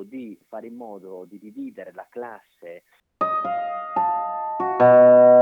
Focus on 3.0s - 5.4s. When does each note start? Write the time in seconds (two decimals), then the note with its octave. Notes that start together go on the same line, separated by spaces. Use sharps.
3.21 D#5
3.45 F5
3.96 A5
4.60 F#4
4.80 B2